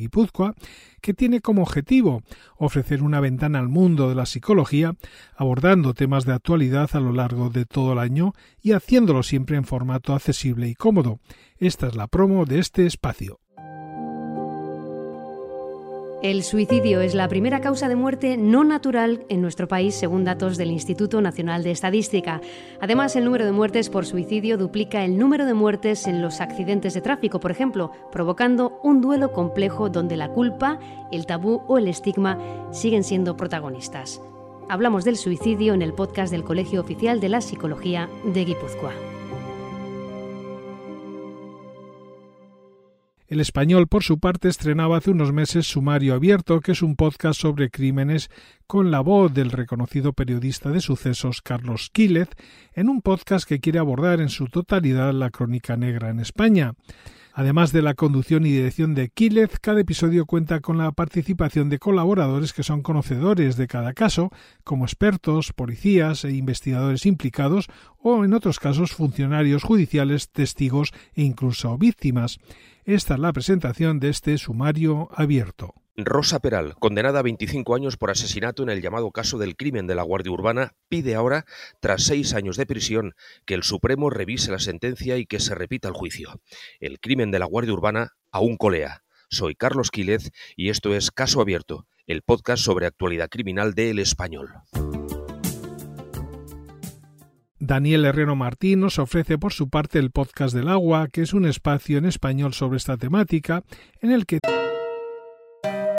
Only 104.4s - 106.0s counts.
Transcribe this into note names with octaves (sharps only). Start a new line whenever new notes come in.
A#4 E5
G3 D#5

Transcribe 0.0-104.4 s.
Guipúzcoa, que tiene como objetivo ofrecer una ventana al mundo de la psicología, abordando temas de actualidad a lo largo de todo el año y haciéndolo siempre en formato accesible y cómodo. Esta es la promo de este espacio. El suicidio es la primera causa de muerte no natural en nuestro país, según datos del Instituto Nacional de Estadística. Además, el número de muertes por suicidio duplica el número de muertes en los accidentes de tráfico, por ejemplo, provocando un duelo complejo donde la culpa, el tabú o el estigma siguen siendo protagonistas. Hablamos del suicidio en el podcast del Colegio Oficial de la Psicología de Guipúzcoa. El español, por su parte, estrenaba hace unos meses Sumario Abierto, que es un podcast sobre crímenes con la voz del reconocido periodista de sucesos Carlos Quílez, en un podcast que quiere abordar en su totalidad la crónica negra en España. Además de la conducción y dirección de Quílez, cada episodio cuenta con la participación de colaboradores que son conocedores de cada caso, como expertos, policías e investigadores implicados, o en otros casos funcionarios judiciales, testigos e incluso víctimas. Esta es la presentación de este sumario abierto. Rosa Peral, condenada a 25 años por asesinato en el llamado caso del crimen de la Guardia Urbana, pide ahora, tras seis años de prisión, que el Supremo revise la sentencia y que se repita el juicio. El crimen de la Guardia Urbana aún colea. Soy Carlos Quílez y esto es Caso Abierto, el podcast sobre actualidad criminal de El Español. Daniel Herrero Martín nos ofrece por su parte el podcast del agua, que es un espacio en español sobre esta temática, en el que